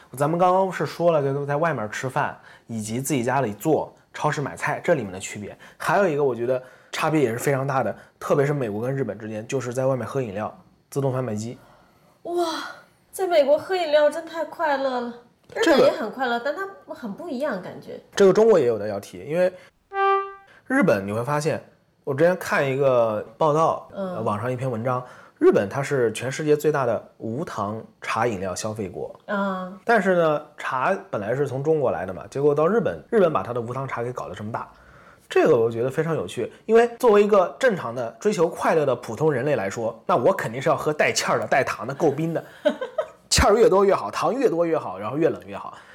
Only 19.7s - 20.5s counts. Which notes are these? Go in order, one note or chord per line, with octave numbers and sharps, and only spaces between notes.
G4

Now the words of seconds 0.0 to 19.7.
咱们刚刚是说了这个在外面吃饭以及自己家里做、超市买菜这里面的区别，还有一个我觉得差别也是非常大的，特别是美国跟日本之间，就是在外面喝饮料，自动贩卖机。哇，在美国喝饮料真太快乐了。日本也很快乐，但它很不一样，感觉。这个中国也有的要提，因为